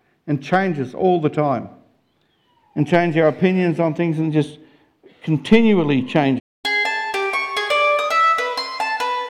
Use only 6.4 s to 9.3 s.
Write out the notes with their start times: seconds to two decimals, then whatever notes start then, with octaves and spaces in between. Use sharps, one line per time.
6.65 G#4
6.85 A5
7.14 G4
7.33 C#6
7.57 G#4
7.70 D5
7.99 D#6
8.10 E5
8.38 B4
8.57 C6
8.80 A5
9.00 B4